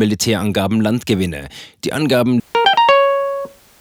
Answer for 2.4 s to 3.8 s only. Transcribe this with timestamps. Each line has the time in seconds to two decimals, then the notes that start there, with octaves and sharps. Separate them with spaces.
2.55 A#4
2.66 G5
2.77 A#5
2.89 C#5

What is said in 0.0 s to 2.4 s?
Militärangaben Landgewinne. Die Angaben